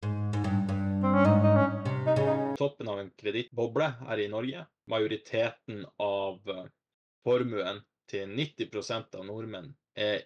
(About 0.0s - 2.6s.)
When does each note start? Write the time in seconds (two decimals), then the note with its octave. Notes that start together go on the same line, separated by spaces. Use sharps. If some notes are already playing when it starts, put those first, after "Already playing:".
0.03 G#2
0.33 G#2
0.44 G2
0.69 G2
1.03 C4
1.14 C#4
1.25 G#2 D#4
1.43 D#4
1.55 C#4
1.85 C3
2.06 D#4
2.16 C#3
2.27 D#4